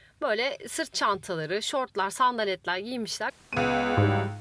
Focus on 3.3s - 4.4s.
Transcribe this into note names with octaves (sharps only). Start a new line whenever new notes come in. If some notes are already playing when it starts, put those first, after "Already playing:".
C#2 G#3 B3 D#7
G#2 E3 F#3 G3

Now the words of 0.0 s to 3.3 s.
Böyle sırt çantaları, şortlar, sandaletler giymişler.